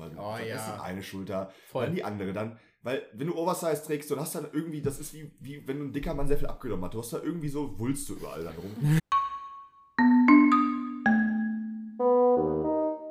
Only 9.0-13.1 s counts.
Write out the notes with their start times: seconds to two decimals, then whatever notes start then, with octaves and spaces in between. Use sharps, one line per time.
9.12 C#6
9.99 B3
10.28 D4
10.52 D#6
11.06 A3
12.00 B3
12.37 D#2
12.64 D#4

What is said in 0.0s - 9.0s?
weil Oh, dann ja. ist eine Schulter, Voll. dann die andere, dann, weil wenn du Oversize trägst, dann hast du dann irgendwie, das ist wie, wie wenn ein dicker Mann sehr viel abgenommen hat, du hast da irgendwie so Wulste überall dann rum,